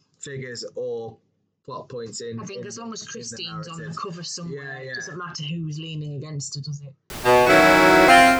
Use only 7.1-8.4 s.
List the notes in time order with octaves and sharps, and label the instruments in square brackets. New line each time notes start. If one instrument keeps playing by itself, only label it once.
[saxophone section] B2
D#3 E3 F#3 C#4 E4 F#4
C4 F4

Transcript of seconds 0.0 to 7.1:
figures or plot points in. I think in- as long as in the Christine's on the cover somewhere, Yeah, yeah. it doesn't matter who's leaning against her, does it?